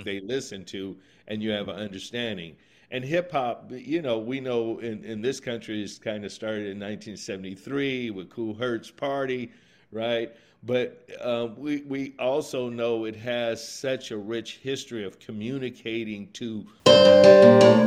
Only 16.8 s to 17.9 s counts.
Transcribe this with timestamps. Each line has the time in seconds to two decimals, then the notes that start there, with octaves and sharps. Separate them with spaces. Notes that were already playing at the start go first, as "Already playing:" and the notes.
16.86 G2 C5
17.05 G2
17.24 G3
17.42 A#2
17.61 A2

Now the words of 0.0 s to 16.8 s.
they listen to and you have an understanding. And hip hop, you know, we know in, in this country is kind of started in 1973 with Kool Herc's Party right? But uh, we we also know it has such a rich history of communicating to